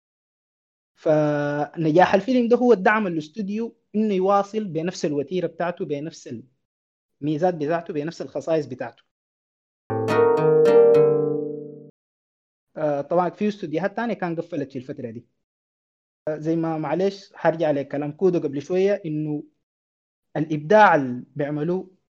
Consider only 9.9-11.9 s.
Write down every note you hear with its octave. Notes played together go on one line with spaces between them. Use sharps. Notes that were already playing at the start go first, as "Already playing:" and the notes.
Already playing: A2 C4 G4
A3 D#4 F#4 A#4
D#3
G3 A#3 D4
D3